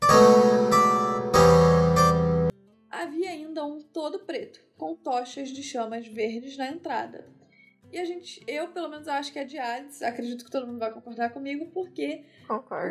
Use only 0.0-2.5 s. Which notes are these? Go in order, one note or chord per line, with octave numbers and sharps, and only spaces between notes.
D5
C#2 B2 F#3 A3 C#5 D#5
D5 E5
E2 C3 E3 G3 C#5 D#5
C5 D5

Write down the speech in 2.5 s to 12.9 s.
Havia ainda um todo preto, com tochas de chamas verdes na entrada. E a gente, eu pelo menos acho que é de Hades, acredito que todo mundo vai concordar comigo, porque Concordo.